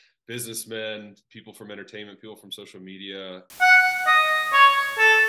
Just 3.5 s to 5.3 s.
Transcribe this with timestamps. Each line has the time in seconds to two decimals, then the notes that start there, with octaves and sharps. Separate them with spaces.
3.61 F#5
4.07 D#5
4.53 C#5
4.99 A4